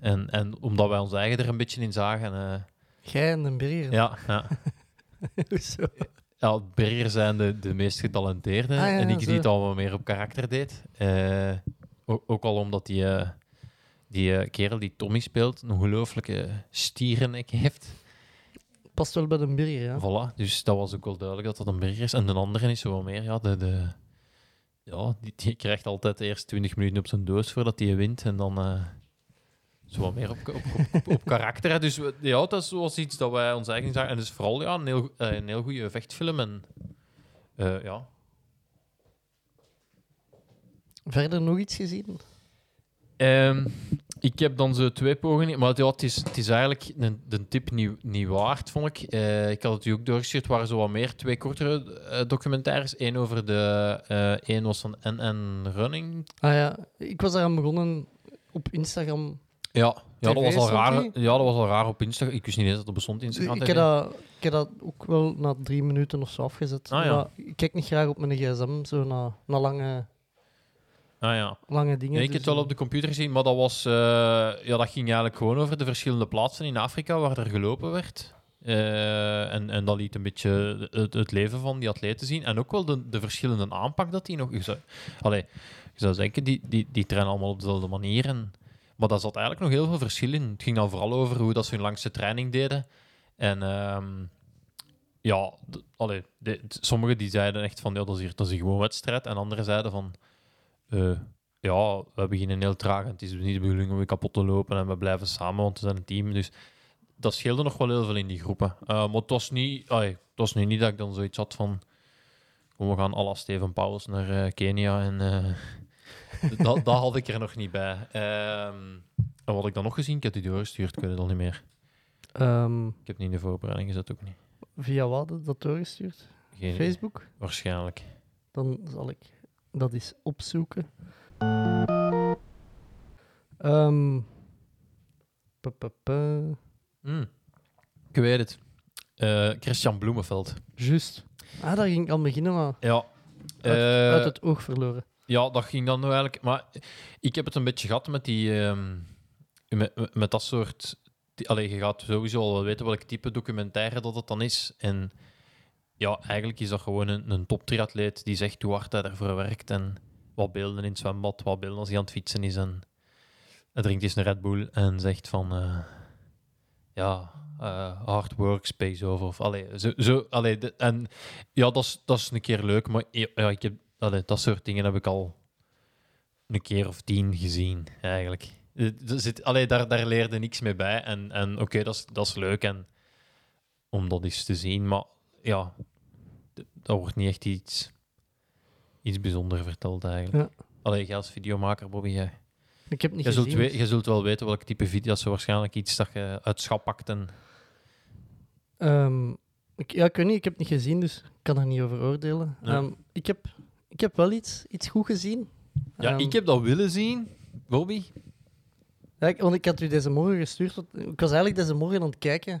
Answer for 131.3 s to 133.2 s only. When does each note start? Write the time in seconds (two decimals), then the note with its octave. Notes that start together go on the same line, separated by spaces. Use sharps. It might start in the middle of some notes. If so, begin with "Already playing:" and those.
131.41 A2 F#5
131.65 F3
131.88 F3 D#5
132.12 A#4